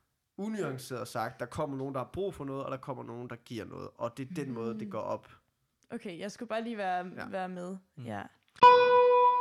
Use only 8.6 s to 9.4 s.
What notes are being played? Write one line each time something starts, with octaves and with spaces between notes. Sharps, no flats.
B4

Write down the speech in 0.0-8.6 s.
unuanceret sagt, der kommer nogen, der har brug for noget, og der kommer nogen, der giver noget. Og det er den måde, det går op. okay, jeg skulle bare lige være, Ja. være med. Ja,